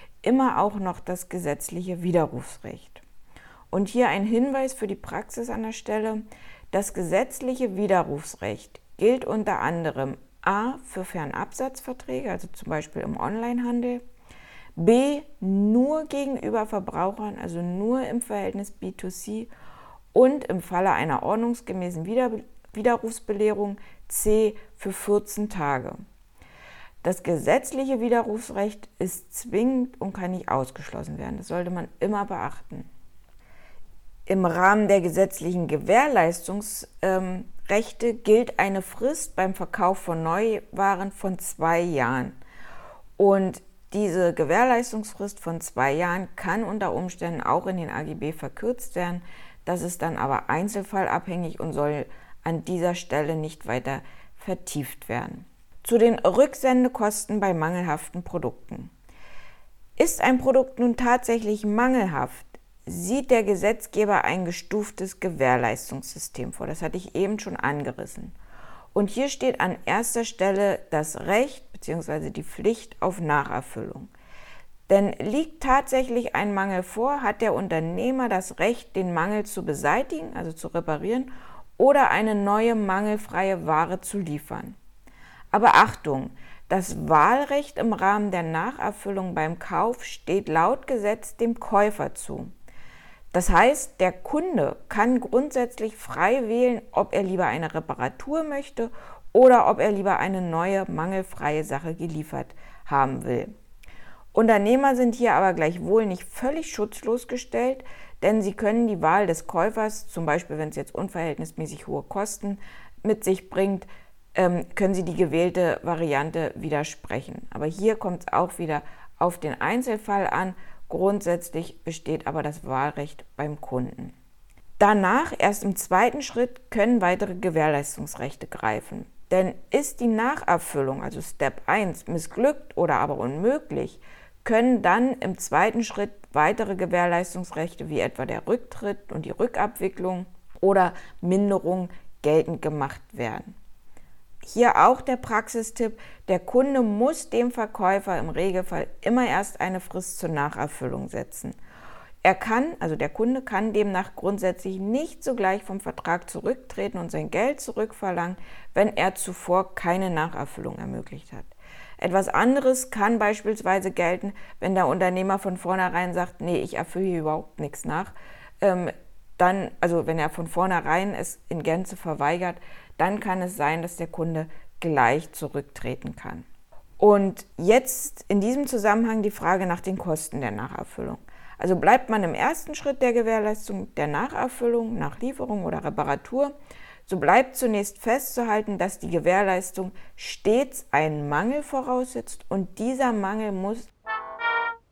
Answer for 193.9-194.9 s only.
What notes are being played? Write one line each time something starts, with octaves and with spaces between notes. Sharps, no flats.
C3 E3 A3 A4
E3 G#3 B3 A#4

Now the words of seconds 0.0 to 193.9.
immer auch noch das gesetzliche Widerrufsrecht. Und hier ein Hinweis für die Praxis an der Stelle. Das gesetzliche Widerrufsrecht gilt unter anderem A für Fernabsatzverträge, also zum Beispiel im Onlinehandel. B nur gegenüber Verbrauchern, also nur im Verhältnis B2C. Und im Falle einer ordnungsgemäßen Wider Widerrufsbelehrung C für 14 Tage. Das gesetzliche Widerrufsrecht ist zwingend und kann nicht ausgeschlossen werden. Das sollte man immer beachten. Im Rahmen der gesetzlichen Gewährleistungs ähm, Rechte gilt eine Frist beim Verkauf von Neuwaren von zwei Jahren. Und diese Gewährleistungsfrist von zwei Jahren kann unter Umständen auch in den AGB verkürzt werden. Das ist dann aber einzelfallabhängig und soll an dieser Stelle nicht weiter vertieft werden. Zu den Rücksendekosten bei mangelhaften Produkten. Ist ein Produkt nun tatsächlich mangelhaft, sieht der Gesetzgeber ein gestuftes Gewährleistungssystem vor. Das hatte ich eben schon angerissen. Und hier steht an erster Stelle das Recht bzw. die Pflicht auf Nacherfüllung. Denn liegt tatsächlich ein Mangel vor, hat der Unternehmer das Recht, den Mangel zu beseitigen, also zu reparieren, oder eine neue mangelfreie Ware zu liefern. Aber Achtung, das Wahlrecht im Rahmen der Nacherfüllung beim Kauf steht laut Gesetz dem Käufer zu. Das heißt, der Kunde kann grundsätzlich frei wählen, ob er lieber eine Reparatur möchte oder ob er lieber eine neue, mangelfreie Sache geliefert haben will. Unternehmer sind hier aber gleichwohl nicht völlig schutzlos gestellt, denn sie können die Wahl des Käufers, zum Beispiel wenn es jetzt unverhältnismäßig hohe Kosten mit sich bringt, ähm, können sie die gewählte Variante widersprechen. Aber hier kommt es auch wieder auf den Einzelfall an Grundsätzlich besteht aber das Wahlrecht beim Kunden. Danach, erst im zweiten Schritt, können weitere Gewährleistungsrechte greifen. Denn ist die Nacherfüllung, also Step 1, missglückt oder aber unmöglich, können dann im zweiten Schritt weitere Gewährleistungsrechte wie etwa der Rücktritt und die Rückabwicklung oder Minderung geltend gemacht werden. Hier auch der Praxistipp, der Kunde muss dem Verkäufer im Regelfall immer erst eine Frist zur Nacherfüllung setzen. Er kann, also der Kunde kann demnach grundsätzlich nicht sogleich vom Vertrag zurücktreten und sein Geld zurückverlangen, wenn er zuvor keine Nacherfüllung ermöglicht hat. Etwas anderes kann beispielsweise gelten, wenn der Unternehmer von vornherein sagt, nee, ich erfülle hier überhaupt nichts nach. Ähm, dann, also wenn er von vornherein es in Gänze verweigert, dann kann es sein, dass der Kunde gleich zurücktreten kann. Und jetzt in diesem Zusammenhang die Frage nach den Kosten der Nacherfüllung. Also bleibt man im ersten Schritt der Gewährleistung der Nacherfüllung, nach Lieferung oder Reparatur, so bleibt zunächst festzuhalten, dass die Gewährleistung stets einen Mangel voraussetzt und dieser Mangel muss